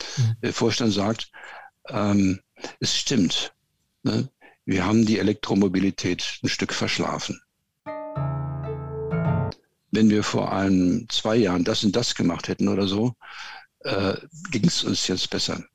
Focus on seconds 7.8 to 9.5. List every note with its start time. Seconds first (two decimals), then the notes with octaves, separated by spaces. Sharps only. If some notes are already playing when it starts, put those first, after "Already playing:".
7.86 D4 D#5 C7
8.15 E2 C#3 E6
8.63 A4 E5
9.11 A1 E3 F6 C#7
9.25 C#2 G2 C3 A3 A#3 F5